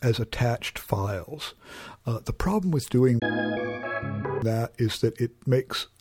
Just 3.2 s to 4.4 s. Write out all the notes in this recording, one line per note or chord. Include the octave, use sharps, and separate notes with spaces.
A2 B3 D#4 F4 G#5 G#6
C#6 D6
C#5 E5 G#5
G#2 C#3
G4 G#4 B4